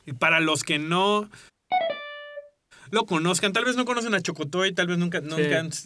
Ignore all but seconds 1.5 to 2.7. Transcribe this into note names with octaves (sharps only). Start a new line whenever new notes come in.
F#5
E5
D5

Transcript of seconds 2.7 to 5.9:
lo conozcan, tal vez no conocen a Chocotoy, tal vez nunca, nunca han-